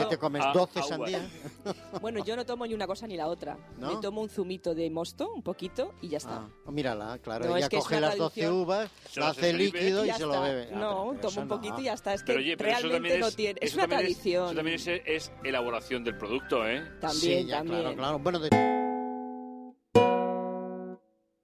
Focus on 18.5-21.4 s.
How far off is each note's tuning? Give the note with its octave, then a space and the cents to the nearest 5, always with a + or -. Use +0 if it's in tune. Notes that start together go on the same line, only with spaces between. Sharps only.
B3 +35 G#4 +45 F5 +0
F#3 +0 B3 -30 B4 -30